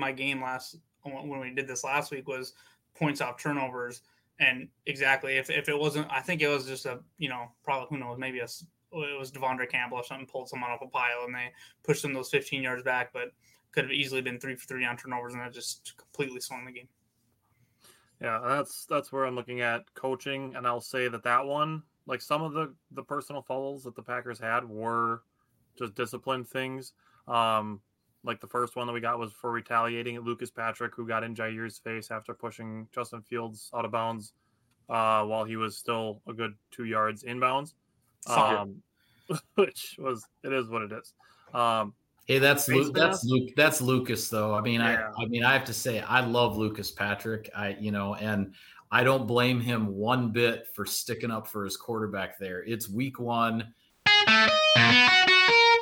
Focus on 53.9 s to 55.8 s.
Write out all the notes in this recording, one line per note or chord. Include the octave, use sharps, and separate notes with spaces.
G#4
A3
D#5
A#2
B3
F#4
F#4
A#4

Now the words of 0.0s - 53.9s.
my game last when we did this last week was points off turnovers. And exactly, if, if it wasn't, I think it was just a you know probably who knows maybe a it was Devondre Campbell or something pulled someone off a pile and they pushed them those 15 yards back, but could have easily been three for three on turnovers and that just completely swung the game. Yeah, that's that's where I'm looking at coaching, and I'll say that that one, like some of the the personal fouls that the Packers had, were just discipline things. Um, like the first one that we got was for retaliating at Lucas Patrick, who got in Jaire's face after pushing Justin Fields out of bounds uh, while he was still a good two yards inbounds. Sucker. Um, which was it is what it is. Um, Hey, that's Face Luke. That's? Luke. That's Lucas, though. I mean, Yeah. I, I mean, I have to say, I love Lucas Patrick. I, you know, and I don't blame him one bit for sticking up for his quarterback there. It's week one.